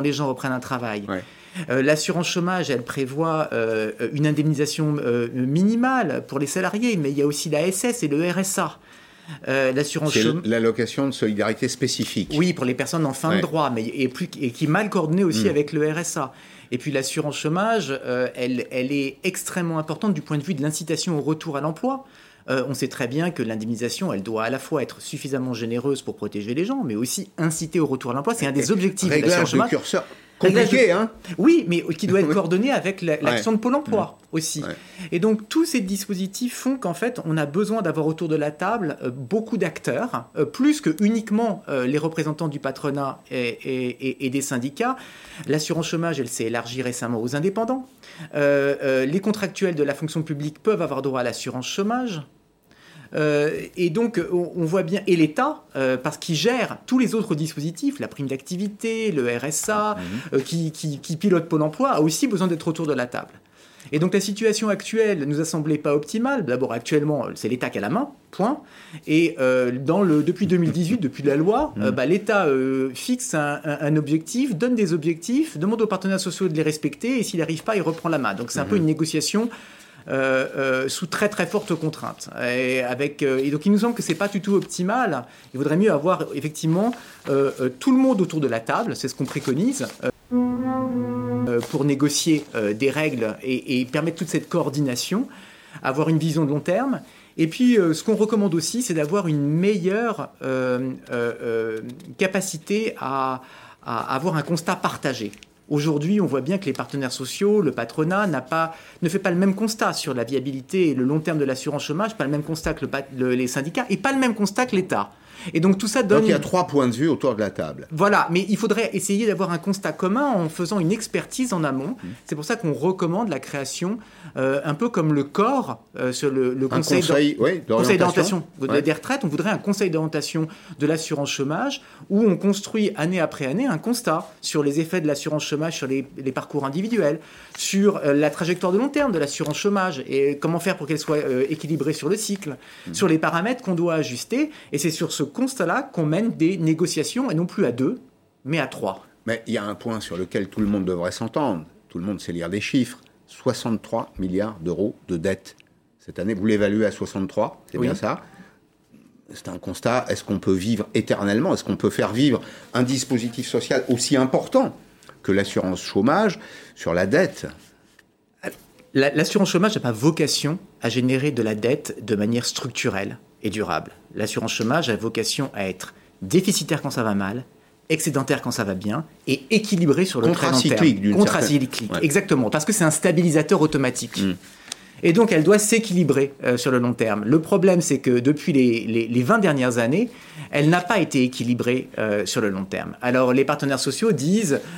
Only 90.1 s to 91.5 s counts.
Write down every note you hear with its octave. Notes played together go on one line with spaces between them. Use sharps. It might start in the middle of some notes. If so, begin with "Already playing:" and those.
A#2 B3
C4
B3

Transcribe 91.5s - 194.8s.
pour négocier des règles et, et, permettre toute cette coordination, avoir une vision de long terme. Et puis, ce qu'on recommande aussi, c'est d'avoir une meilleure capacité à, avoir un constat partagé. Aujourd'hui, on voit bien que les partenaires sociaux, le patronat, ne fait pas le même constat sur la viabilité et le long terme de l'assurance chômage, pas le même constat que les syndicats et pas le même constat que l'État. Et donc tout ça donne. Donc il y a trois points de vue autour de la table. Voilà, mais il faudrait essayer d'avoir un constat commun en faisant une expertise en amont. Mmh. C'est pour ça qu'on recommande la création, euh, un peu comme le corps euh, sur le, le conseil, conseil, d'orientation des retraites. On voudrait un conseil d'orientation de l'assurance chômage où on construit année après année un constat sur les effets de l'assurance chômage sur les, les, parcours individuels, sur euh, la trajectoire de long terme de l'assurance chômage et comment faire pour qu'elle soit équilibrée sur le cycle, mmh. sur les paramètres qu'on doit ajuster. Et c'est sur ce constat-là qu'on mène des négociations, et non plus à deux, mais à trois. Mais il y a un point sur lequel tout le monde devrait s'entendre. Tout le monde sait lire des chiffres. 63 milliards d'euros de dette. Cette année, vous l'évaluez à 63, c'est bien ça? C'est un constat. Est-ce qu'on peut vivre éternellement? Est-ce qu'on peut faire vivre un dispositif social aussi important que l'assurance chômage sur la dette? L'assurance chômage n'a pas vocation à générer de la dette de manière structurelle et durable. L'assurance chômage a vocation à être déficitaire quand ça va mal, excédentaire quand ça va bien et équilibré sur le très long terme. Contracyclique, exactement, parce que c'est un stabilisateur automatique. Mm. Et donc, elle doit s'équilibrer euh, sur le long terme. Le problème, c'est que depuis les, les, 20 dernières années, elle n'a pas été équilibrée euh, sur le long terme. Alors, les partenaires sociaux disent